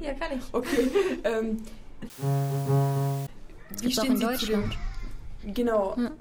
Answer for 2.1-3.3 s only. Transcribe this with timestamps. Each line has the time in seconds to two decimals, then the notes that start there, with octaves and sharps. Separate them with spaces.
2.20 C#3
2.67 C#3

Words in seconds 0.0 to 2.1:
Ja, kann ich. Okay. ähm,